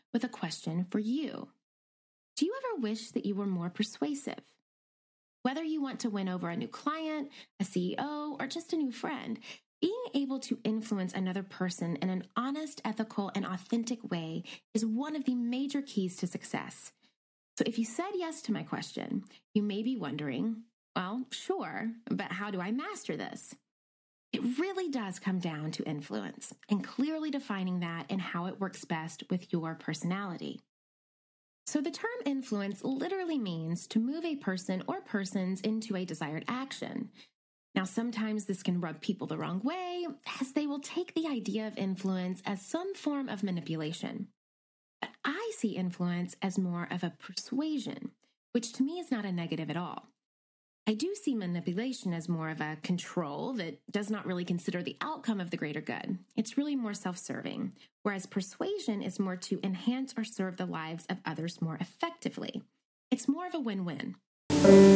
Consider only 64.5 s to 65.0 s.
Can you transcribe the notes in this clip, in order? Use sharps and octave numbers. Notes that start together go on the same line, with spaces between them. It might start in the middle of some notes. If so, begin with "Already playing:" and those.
Already playing: F#2 D3
G3